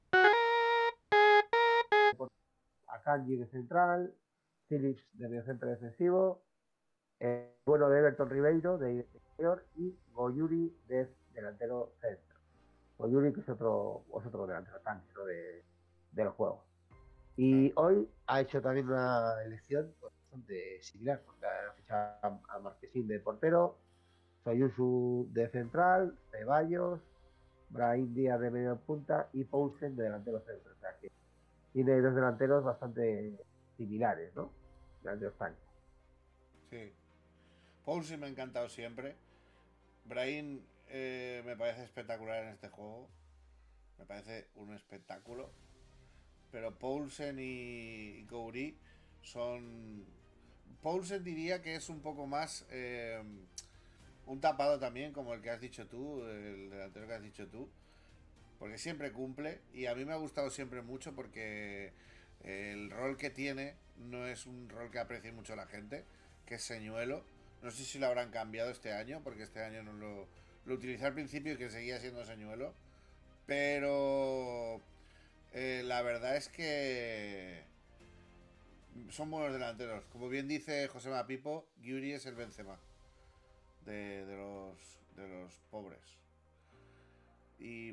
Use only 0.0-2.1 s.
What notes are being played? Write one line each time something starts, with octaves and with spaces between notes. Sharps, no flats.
F#4
G#4
A#4
G#4
A#4
G#4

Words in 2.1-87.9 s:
por- a Kanji de central, Phillips de mediocentro defensivo, eh, bueno de Everton Ribeiro de interior y Goyuri de delantero centro. Goyuri que es otro, es otro delantero tanque ¿no? de, del juego. Y hoy ha hecho también una elección bastante similar, porque ha fichado a, Marquesín de portero, Soyusu de central, Ceballos, Brahim Díaz de medio punta y Poulsen de delantero centro. O sea tiene dos delanteros bastante similares, ¿no? Delanteros tanques. Sí. Paul sí me ha encantado siempre. Brahim eh, me parece espectacular en este juego. Me parece un espectáculo. Pero Paulsen y, y son. Paulsen diría que es un poco más. eh, un tapado también, como el que has dicho tú, el delantero que has dicho tú. Porque siempre cumple. Y a mí me ha gustado siempre mucho porque el rol que tiene no es un rol que aprecie mucho la gente, que es señuelo. No sé si lo habrán cambiado este año, porque este año no lo, lo utilicé al principio y que seguía siendo señuelo. Pero eh, la verdad es que son buenos delanteros. Como bien dice José Mapipo, Yuri es el Benzema de, de los, de los pobres. Y